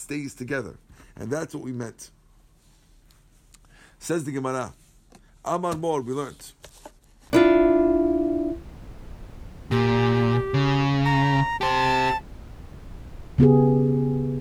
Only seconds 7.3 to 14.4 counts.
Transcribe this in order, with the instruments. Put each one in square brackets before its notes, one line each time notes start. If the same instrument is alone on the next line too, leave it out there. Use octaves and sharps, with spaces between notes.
[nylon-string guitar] D4 E4 F4
[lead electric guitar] A#2 [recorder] G4
[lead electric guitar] C#3
[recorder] A#5
[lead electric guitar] G4 C5 [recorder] A5
[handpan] C#3 B3 G4 G#4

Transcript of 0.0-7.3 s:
stays together. And that's what we meant. Says the Gemara, Amar Mor, we learned.